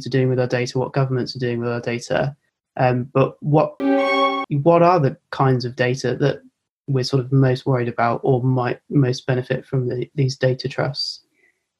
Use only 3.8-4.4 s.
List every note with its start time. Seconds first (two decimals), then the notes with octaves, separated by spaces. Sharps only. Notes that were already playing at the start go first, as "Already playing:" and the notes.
Already playing: C#4 G4
3.98 C#6